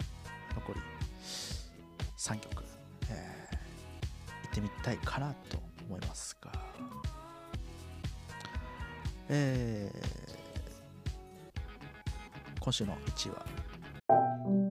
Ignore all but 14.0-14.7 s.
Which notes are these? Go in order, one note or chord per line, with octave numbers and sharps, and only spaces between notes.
B2 E5 G5
G3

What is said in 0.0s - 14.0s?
残り 3曲、えー、行ってみたいかなと思いますが、えー、今週の1位は